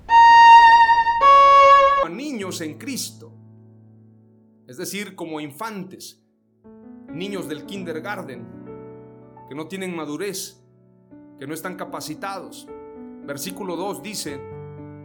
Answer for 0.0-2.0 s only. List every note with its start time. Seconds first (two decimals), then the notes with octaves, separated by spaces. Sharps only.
0.10 A#5
1.22 C#5